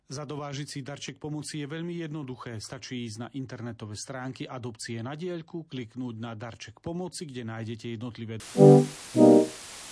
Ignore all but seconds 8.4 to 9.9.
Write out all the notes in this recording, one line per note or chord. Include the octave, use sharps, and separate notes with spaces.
D3 G3 B3
B2 G3 A#3 D#4